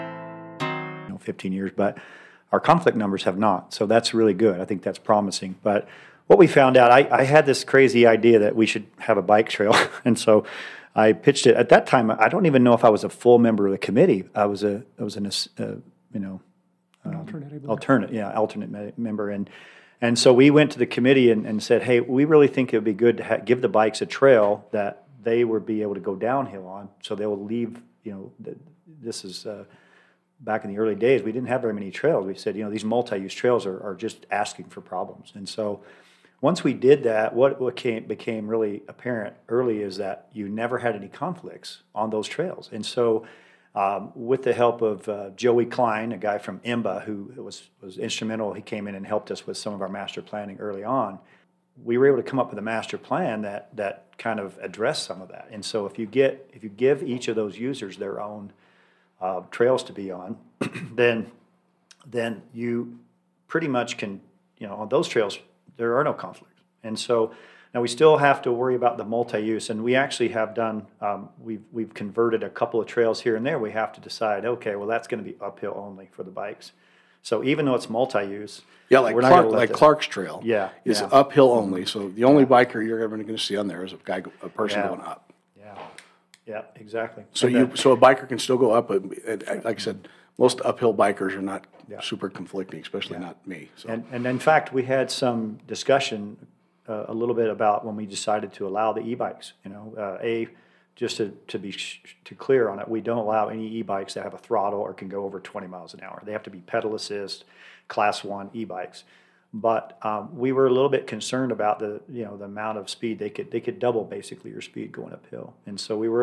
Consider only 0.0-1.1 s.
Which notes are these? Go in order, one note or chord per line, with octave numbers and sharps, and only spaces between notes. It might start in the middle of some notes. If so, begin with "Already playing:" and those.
Already playing: A2 E3 C4 E4 C5
D#3 F#3 C4 F#4